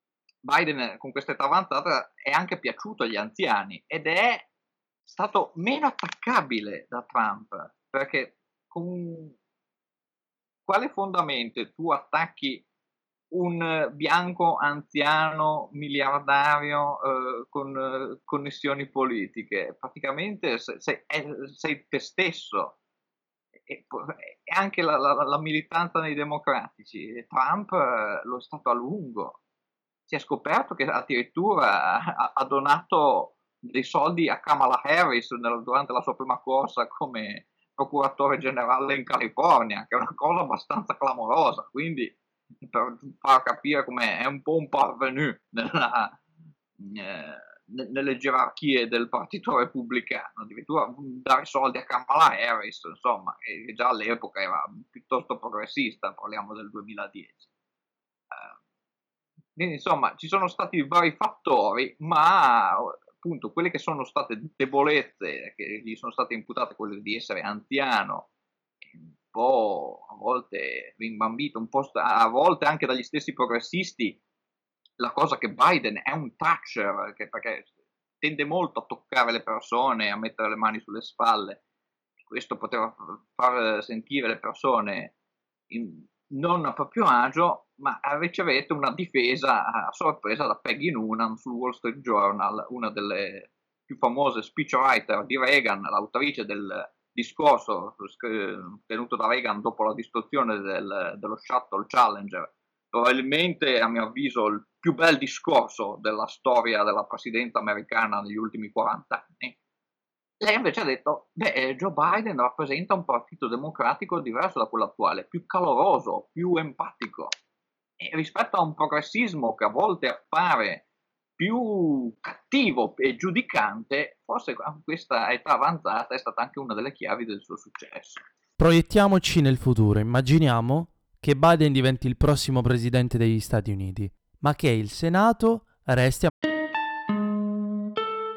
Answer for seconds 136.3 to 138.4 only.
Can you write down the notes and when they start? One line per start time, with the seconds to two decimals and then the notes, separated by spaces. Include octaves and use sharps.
136.44 D#4
136.75 A5
137.09 G#3
137.97 A4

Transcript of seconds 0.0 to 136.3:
Biden con questa età avanzata è anche piaciuto agli anziani ed è stato meno attaccabile da Trump perché con quale fondamento tu attacchi un bianco anziano miliardario eh, con eh, connessioni politiche, praticamente sei, sei te stesso. E, anche la, la, la, militanza nei democratici. Trump eh, lo è stato a lungo. Si è scoperto che addirittura ha, ha donato dei soldi a Kamala Harris nel, durante la sua prima corsa come procuratore generale in California, che è una cosa abbastanza clamorosa. Quindi per far capire come è un po' un parvenu nella, eh, nelle gerarchie del partito repubblicano, addirittura dare soldi a Kamala Harris, insomma, che già all'epoca era piuttosto progressista, parliamo del 2010. Eh, quindi insomma ci sono stati vari fattori, ma appunto quelle che sono state debolezze che gli sono state imputate, quelle di essere anziano, po' a volte rimbambito, un po' a volte anche dagli stessi progressisti, la cosa che Biden è un toucher, che, perché tende molto a toccare le persone, a mettere le mani sulle spalle. Questo poteva far sentire le persone in, non a proprio agio, ma ricevete una difesa a sorpresa da Peggy Noonan sul Wall Street Journal, una delle più famose speechwriter di Reagan, l'autrice del discorso tenuto da Reagan dopo la distruzione del, dello Shuttle Challenger, probabilmente a mio avviso il più bel discorso della storia della presidenza americana negli ultimi 40 anni. Lei invece ha detto, beh, Joe Biden rappresenta un partito democratico diverso da quello attuale, più caloroso, più empatico, e rispetto a un progressismo che a volte appare più cattivo e giudicante, forse questa età avanzata è stata anche una delle chiavi del suo successo. Proiettiamoci nel futuro, immaginiamo che Biden diventi il prossimo presidente degli Stati Uniti, ma che il Senato resti a